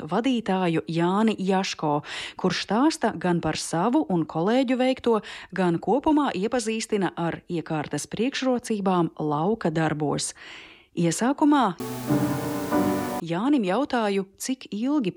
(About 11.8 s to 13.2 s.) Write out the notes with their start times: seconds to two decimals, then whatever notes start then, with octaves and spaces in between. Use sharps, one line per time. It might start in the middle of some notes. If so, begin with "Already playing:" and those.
Already playing: B2 A3 C4
12.08 F#2 D3 G3 D4
12.71 G2 F#3 B3 D4 F#4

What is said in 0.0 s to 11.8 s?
vadītāju Jāni Jaško, kurš stāsta gan par savu un kolēģu veikto, gan kopumā iepazīstina ar iekārtas priekšrocībām lauka darbos. Iesākumā